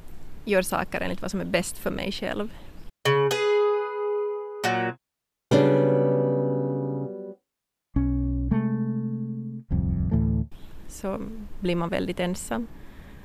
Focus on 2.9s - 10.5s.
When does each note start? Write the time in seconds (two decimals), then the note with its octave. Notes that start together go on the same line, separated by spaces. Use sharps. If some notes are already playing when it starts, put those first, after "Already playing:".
3.05 C#3
3.31 G#4 B4
4.64 A#2 F#3
5.51 C#3 F#3 G3 B3 D4
7.96 B1 C#4
8.51 C3 G#3 A3
9.70 D1 C2 F2
10.11 D2 A2 E3 A3